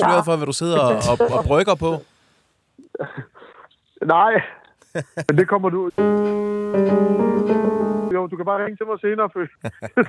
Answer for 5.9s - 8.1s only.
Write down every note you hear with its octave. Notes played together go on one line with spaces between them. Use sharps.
G#3
G3
G#3
A#3
G#3
A3
A3
G#3